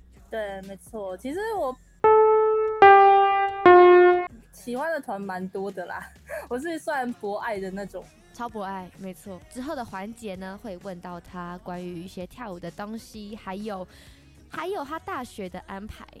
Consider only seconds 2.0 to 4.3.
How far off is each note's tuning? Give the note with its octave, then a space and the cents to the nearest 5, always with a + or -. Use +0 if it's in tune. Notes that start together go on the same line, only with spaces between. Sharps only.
A4 -20
G4 +10
F4 +35